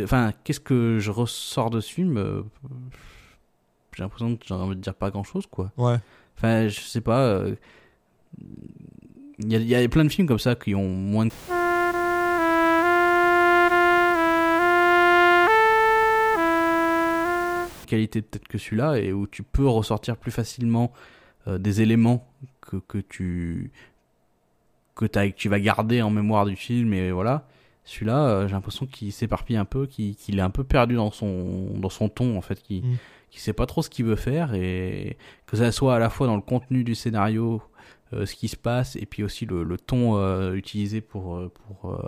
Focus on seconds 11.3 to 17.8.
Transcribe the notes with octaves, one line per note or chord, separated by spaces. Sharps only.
F4
F4
E4
F4
F4
E4
F4
A4
E4
F4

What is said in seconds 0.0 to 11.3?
Enfin, qu'est-ce que je ressors de ce film euh, J'ai l'impression que j'ai envie de dire pas grand-chose, quoi. Ouais. Enfin, je sais pas. euh, Il y, a, il y a plein de films comme ça qui ont moins de